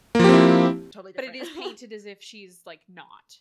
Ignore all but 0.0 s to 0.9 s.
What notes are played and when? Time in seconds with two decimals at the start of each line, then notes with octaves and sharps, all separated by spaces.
0.15 A#3
0.19 F3
0.24 G4
0.29 C4
0.34 E4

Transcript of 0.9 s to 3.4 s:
Totally different. But it is painted as if she's like not.